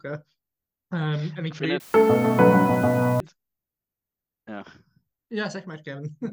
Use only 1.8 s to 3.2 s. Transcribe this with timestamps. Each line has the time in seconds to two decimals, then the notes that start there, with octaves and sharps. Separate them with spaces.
1.94 A3 A4
2.09 B2
2.24 A3
2.39 F#3 B4
2.54 F#3
2.69 B2
2.83 B2